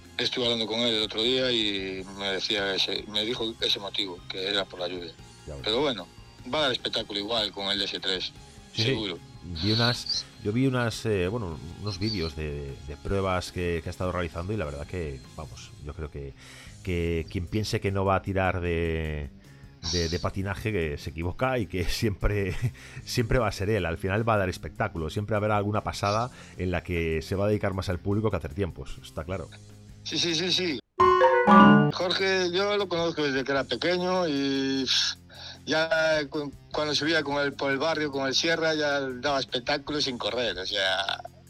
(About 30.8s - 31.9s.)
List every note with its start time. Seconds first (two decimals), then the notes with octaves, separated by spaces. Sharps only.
31.00 F#4 C6
31.21 C5 A#5
31.32 B4
31.47 F#3 G#3 C#5 G#5 B5 D6
31.60 D3 F7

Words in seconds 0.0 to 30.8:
estuve hablando con él el otro día y me decía ese, me dijo ese motivo, que era por la lluvia. Pero bueno, va a dar espectáculo igual con el DS3, seguro. Vi unas, yo vi unas, eh, bueno, unos vídeos de, pruebas que, ha estado realizando y la verdad que, vamos, yo creo que, que quien piense que no va a tirar de, de, patinaje que se equivoca y que siempre, siempre va a ser él. Al final va a dar espectáculo. Siempre habrá alguna pasada en la que se va a dedicar más al público que a hacer tiempos. Está claro. Sí, sí, sí, sí.